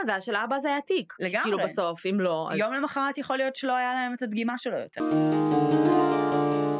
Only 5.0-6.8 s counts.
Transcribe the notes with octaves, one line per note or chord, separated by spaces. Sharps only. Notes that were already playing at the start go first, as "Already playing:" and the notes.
Already playing: A#3 D#4 F4
D#3
G#3
D3
G#3 D#4
F4
D3
A#4
G#3 D5
D3 D5
G#3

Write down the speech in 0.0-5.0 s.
מזל שלאבא זה היה תיק. לגמרי. כאילו בסוף, אם לא, אז... יום למחרת יכול להיות שלא היה להם את הדגימה שלו יותר.